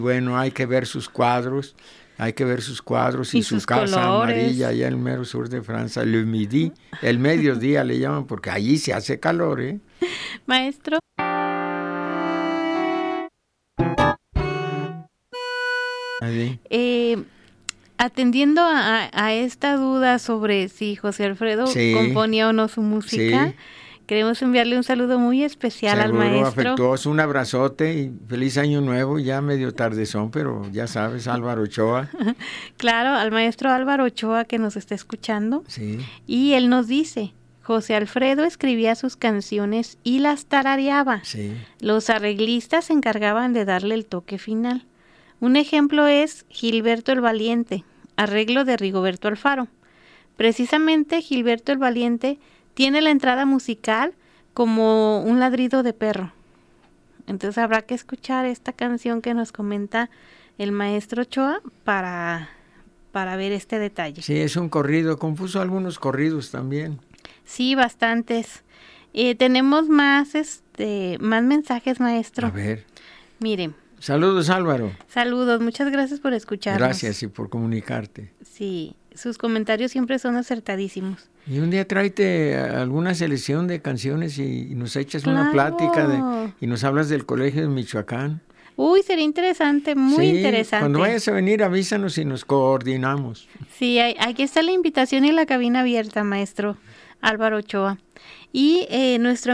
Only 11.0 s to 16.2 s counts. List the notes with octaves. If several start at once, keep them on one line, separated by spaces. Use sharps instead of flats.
F3 D4 G4
E4
F#4
C3 E3 F3 G#5
D#2 B2 D3 G3 E4 G#4 D5 A5
D3 E3 F#4 G4
B4 F#6